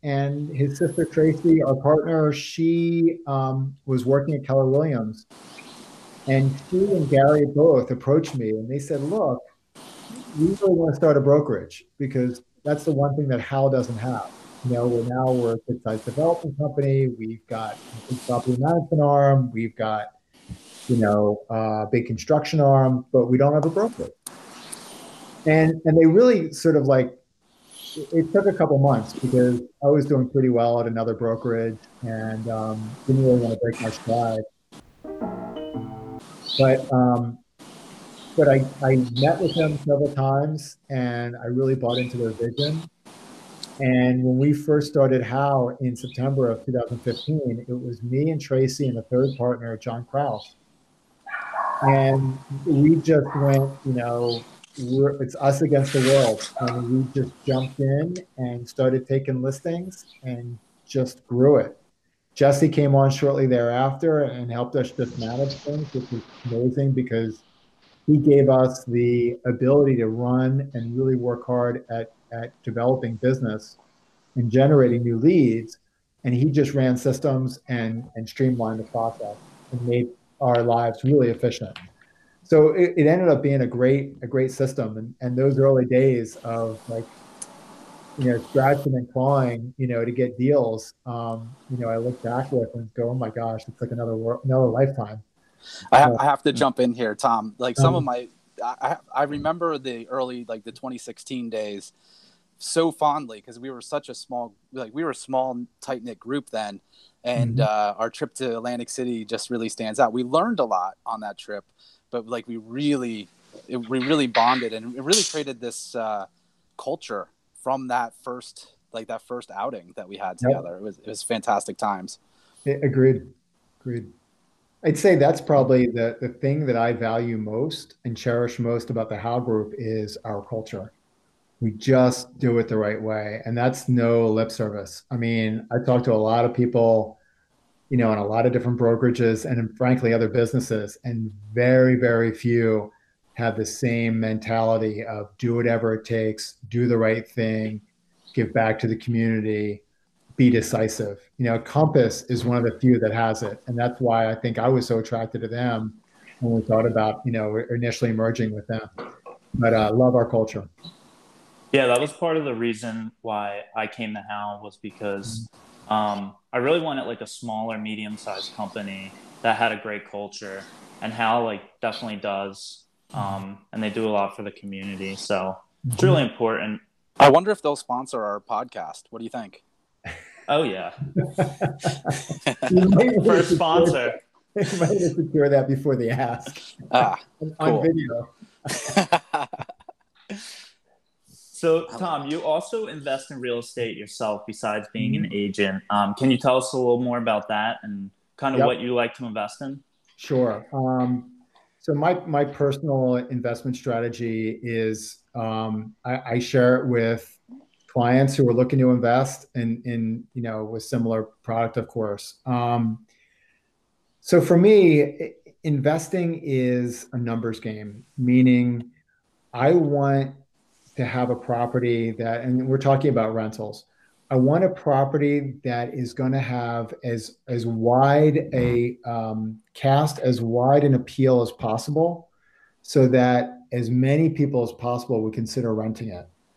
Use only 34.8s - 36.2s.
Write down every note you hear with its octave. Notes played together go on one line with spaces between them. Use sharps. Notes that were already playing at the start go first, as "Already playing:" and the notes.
D#4 G4
A#1 F#3 G#3 G#4 E5 G#5
D#4 A#4 F#7
A2 C3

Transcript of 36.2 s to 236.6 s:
But um, but I, I met with them several times and I really bought into their vision. And when we first started How in September of 2015, it was me and Tracy and a third partner, John Kraus. And we just went, you know, it's us against the world. And we just jumped in and started taking listings and just grew it. Jesse came on shortly thereafter and helped us just manage things, which was amazing because he gave us the ability to run and really work hard at at developing business and generating new leads. And he just ran systems and, and streamlined the process and made our lives really efficient. So it, it ended up being a great, a great system. And, and those early days of like, you know, scratching and clawing, you know, to get deals, um, you know, I look back with and go, oh my gosh, it's like another, world, another lifetime. I, ha- I have to jump in here, Tom. Like some um, of my, I, I remember the early, like the 2016 days so fondly because we were such a small like we were a small tight knit group then and mm-hmm. uh, our trip to Atlantic City just really stands out. We learned a lot on that trip, but like we really it, we really bonded and it really created this uh, culture from that first like that first outing that we had together. Yep. It was it was fantastic times. agreed. Agreed. I'd say that's probably the the thing that I value most and cherish most about the How Group is our culture. We just do it the right way and that's no lip service. I mean i talk to a lot of people you know, in a lot of different brokerages and frankly other businesses, and very, very few have the same mentality of do whatever it takes, do the right thing, give back to the community, be decisive. You know, Compass is one of the few that has it, and that's why I think I was so attracted to them when we thought about you know initially merging with them. But uh, love our culture. Yeah, that was part of the reason why I came to Hal was because um, I really wanted like a smaller, medium-sized company that had a great culture, and Hal like definitely does, um, and they do a lot for the community. So it's really important. I wonder if they'll sponsor our podcast. What do you think? Oh yeah, first sponsor. You might have to secure that before they ask. Ah, on cool. video. So, Tom, you also invest in real estate yourself besides being an agent. Um, can you tell us a little more about that and kind of Yep. what you like to invest in? Sure. Um, so my my personal investment strategy is um, I, I share it with clients who are looking to invest in in you know with similar product, of course. Um, so for me, investing is a numbers game, meaning I want to have a property that, and we're talking about rentals. I want a property that is going to have as as wide a um, cast, as wide an appeal as possible, so that as many people as possible would consider renting it.